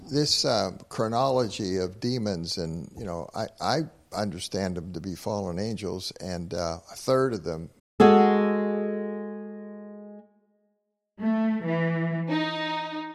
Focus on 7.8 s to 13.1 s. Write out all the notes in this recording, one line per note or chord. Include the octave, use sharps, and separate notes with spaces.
G#3 F#4 G#4 A4
A3
E3
D#4